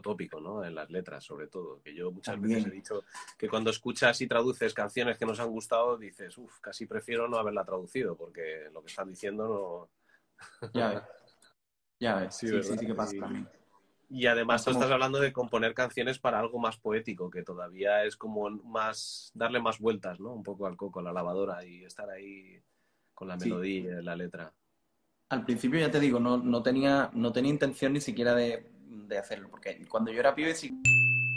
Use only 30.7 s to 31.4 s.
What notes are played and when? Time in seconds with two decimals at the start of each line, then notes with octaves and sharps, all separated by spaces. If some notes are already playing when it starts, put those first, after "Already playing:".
Already playing: C4
30.85 B2 E7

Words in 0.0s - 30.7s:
tópico, ¿no? En las letras, sobre todo. Que yo muchas veces he dicho que cuando escuchas y traduces canciones que nos han gustado, dices, uff, casi prefiero no haberla traducido, porque lo que están diciendo no. Ya ves. Ya ves. Sí, sí, sí, que pasa también. Y además tú estás hablando de componer canciones para algo más poético, que todavía es como más darle más vueltas, ¿no? Un poco al coco, a la lavadora y estar ahí con la melodía, la letra al principio ya te digo, no, no, tenía, no tenía intención ni siquiera de, hacerlo, porque cuando yo era pibe sí